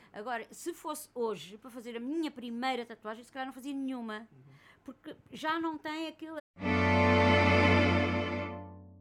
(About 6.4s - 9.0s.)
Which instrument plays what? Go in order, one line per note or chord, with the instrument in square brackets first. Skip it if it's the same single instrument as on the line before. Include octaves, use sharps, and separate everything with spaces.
[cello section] F#2 A3 B3 D4 F4 A4